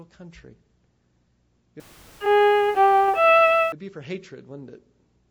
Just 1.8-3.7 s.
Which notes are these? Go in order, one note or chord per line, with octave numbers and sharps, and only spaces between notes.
G#4
G4
E5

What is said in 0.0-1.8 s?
country. It